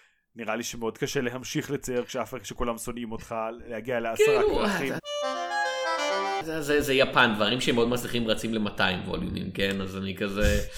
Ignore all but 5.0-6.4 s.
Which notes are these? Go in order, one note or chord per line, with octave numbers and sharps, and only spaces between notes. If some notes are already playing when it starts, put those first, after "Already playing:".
D5
C4
F4
G#5
C5
E4
D4
G3
G4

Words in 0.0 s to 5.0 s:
נראה לי שמאוד קשה להמשיך לצייר כשאף אחד שכולם שונאים אותך להגיע לעשרה כאילו כרכים.